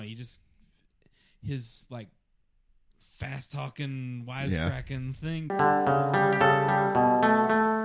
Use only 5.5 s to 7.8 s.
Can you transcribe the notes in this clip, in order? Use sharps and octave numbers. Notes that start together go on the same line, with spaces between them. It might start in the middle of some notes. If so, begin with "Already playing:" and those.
Already playing: G3
D3
C#3
G3
G4
C#3 A4
G3
B2
A3
A3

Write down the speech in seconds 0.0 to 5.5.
He just his like fast talking, wisecracking thing.